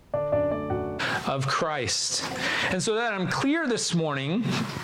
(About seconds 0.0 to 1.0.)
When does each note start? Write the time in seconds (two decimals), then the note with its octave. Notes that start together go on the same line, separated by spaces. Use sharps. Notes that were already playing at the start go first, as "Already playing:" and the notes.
0.14 D3 D4 D5
0.32 F#2 D4 D5
0.51 A3 D4 D5
0.70 F#2 F#4 F#5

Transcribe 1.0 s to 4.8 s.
of Christ. Christ. And so that I'm clear this morning,